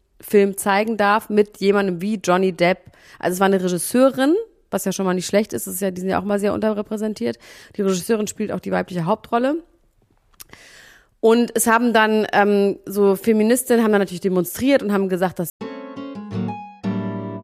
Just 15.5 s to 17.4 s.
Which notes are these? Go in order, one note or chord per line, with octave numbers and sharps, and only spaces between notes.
A3 C4 C#4 C#5
C#4 C5
G#3
A2 D#3 E3 F#3 A#3
G#5
A2 F#3 G3 A#3 D4 E4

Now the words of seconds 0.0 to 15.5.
Film zeigen darf mit jemandem wie Johnny Depp. Also es war eine Regisseurin, was ja schon mal nicht schlecht ist. Das ist ja, die sind ja auch mal sehr unterrepräsentiert. Die Regisseurin spielt auch die weibliche Hauptrolle. Und es haben dann ähm, so Feministinnen haben dann natürlich demonstriert und haben gesagt, das